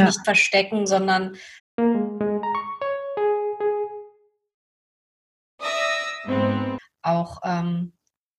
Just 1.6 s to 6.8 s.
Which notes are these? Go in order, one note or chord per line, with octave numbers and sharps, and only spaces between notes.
A#3
G#3
G#3
A#5
C#6
C#5
G#4
G#4
D5 E5 D#6 E6 A#6
G#2 B3 C4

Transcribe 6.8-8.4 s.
auch ähm,